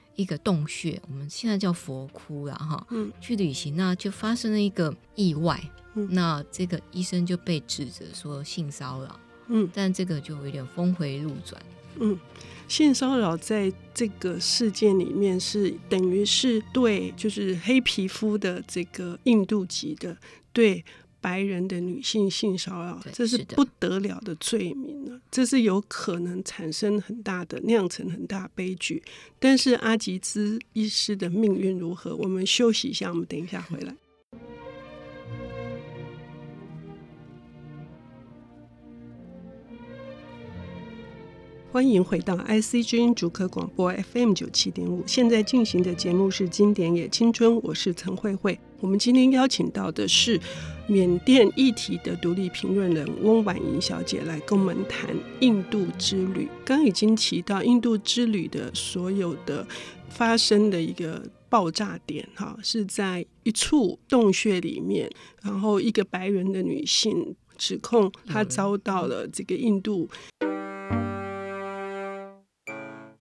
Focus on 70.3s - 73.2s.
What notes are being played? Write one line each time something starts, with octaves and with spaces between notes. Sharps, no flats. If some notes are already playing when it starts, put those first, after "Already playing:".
G3 D#4 B4
G2 A#3
A2 C#3 D7